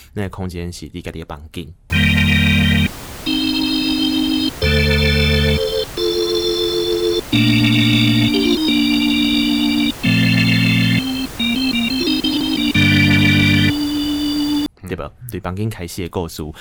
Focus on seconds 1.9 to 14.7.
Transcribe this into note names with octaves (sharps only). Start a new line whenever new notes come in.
F2 D#3 G3 A#3
C4 D#4
D#2 D3 A3 A4 C5
F4 A4
A#2 A3 A#3 D4
G4
F4
D#4
A#3 D4
A#2 F3 A3 C4
A#3
C4
A#3
C4
F4
C4 D#4
C4 D#4
D4
C4 D#4
A#3 D4
G2 D3 G3 A#3 D4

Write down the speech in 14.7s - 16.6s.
对吧？对，房间开始的构思，